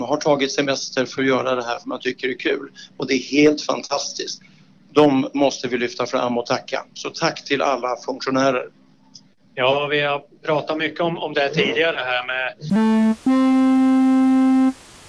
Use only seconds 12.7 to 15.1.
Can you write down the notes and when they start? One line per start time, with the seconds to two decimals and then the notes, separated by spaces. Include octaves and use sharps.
12.71 G3
12.76 A3
13.26 C4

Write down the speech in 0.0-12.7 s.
har tagit semester för att göra det här för man tycker det är kul. Och det är helt fantastiskt. De måste vi lyfta fram och tacka. Så tack till alla funktionärer. Ja, vi har pratat mycket om, om det tidigare här med